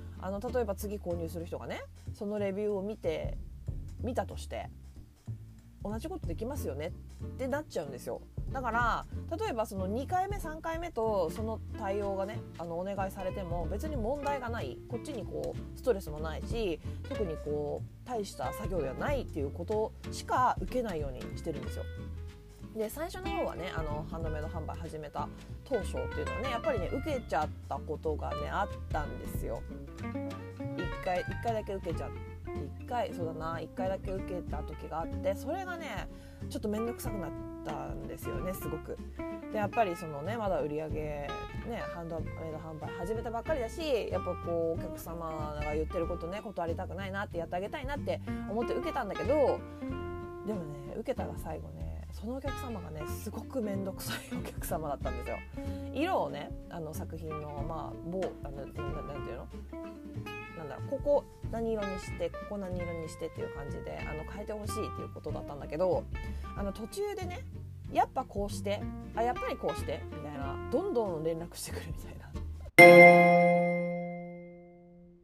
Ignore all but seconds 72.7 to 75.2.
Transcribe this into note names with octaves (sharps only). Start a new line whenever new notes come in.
F3 G#5 C7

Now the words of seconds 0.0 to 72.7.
あの例えば次購入する人がねそのレビューを見て見たとして同じことできますよねってなっちゃうんですよだから 例えばその2回目3回目とその対応がねあのお願いされても別に問題がないこっちにこうストレスもないし特にこう大した作業ではないっていうことしか受けないようにしてるんですよ。で最初の方はねあのハンドメイド販売始めた当初っていうのはねやっぱりね受けちゃったことがねあったんですよ。1回1回だけ受けちゃって 1回そうだな1回だけ受けた時があってそれがね ちょっと面倒くさくなったんですよねすごく。でやっぱりそのねまだ売り上げねハンドメイド販売始めたばっかりだしやっぱこうお客様が言ってることね断りたくないなってやってあげたいなって思って受けたんだけどでもね受けたら最後ねそのお客様がねすごく面倒くさいお客様だったんですよ。色をねあの作品のまあ棒あのなんていうの？なんだろうここ何色にしてここ何色にしてっていう感じであの変えてほしいっていうことだったんだけどあの途中でねやっぱこうしてあやっぱりこうしてみたいなどんどん連絡してくるみたいな。